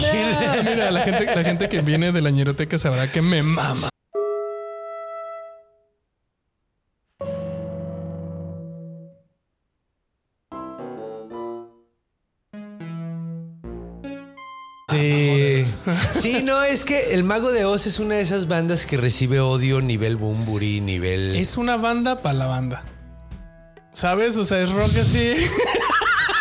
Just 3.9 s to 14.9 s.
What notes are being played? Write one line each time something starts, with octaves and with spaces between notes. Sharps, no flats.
G#4 E5
F#2 E3 G#3 C#5
C2 E4 C6 E6
B2 D#3 C#4
A2
A#2 D5 B5
G#3
E3
A#1
C#4
C6